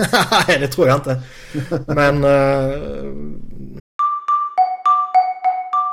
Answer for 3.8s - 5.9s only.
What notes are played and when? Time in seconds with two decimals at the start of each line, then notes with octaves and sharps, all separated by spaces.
3.99 D6
4.28 D6
4.58 F#5
4.86 D6
5.15 F#5
5.44 F#5
5.73 D6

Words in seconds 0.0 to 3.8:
nej, det tror jag inte. Men... Uh,